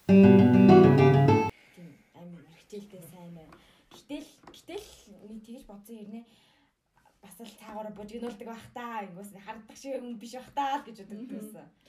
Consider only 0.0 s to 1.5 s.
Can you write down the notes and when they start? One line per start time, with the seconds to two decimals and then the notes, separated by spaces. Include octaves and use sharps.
0.09 G3
0.23 B2
0.39 B2
0.53 G3
0.68 E3 F#4
0.83 C#3
0.98 C#3 G4
1.14 C#3
1.28 A2 A4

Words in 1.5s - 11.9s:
тийм амар хичээлтэй сайн байна. Гэтэл гэтэл нэг тэгж бодсон хэрнээ бас л цаагаараа бужигнуулдаг байх таа. Ингээс харддаг шиг хүн биш байх таа л гэж боддог байсан.